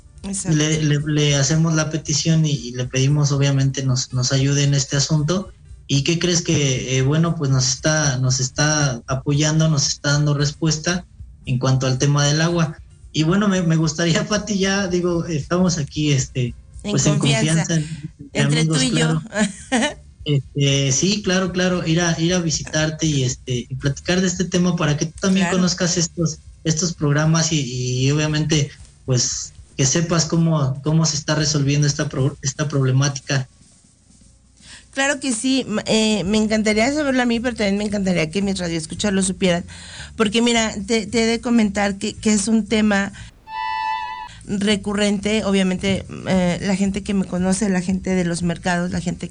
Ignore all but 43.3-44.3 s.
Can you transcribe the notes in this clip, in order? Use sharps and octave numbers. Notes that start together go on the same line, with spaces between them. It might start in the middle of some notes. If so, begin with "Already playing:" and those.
A5 B5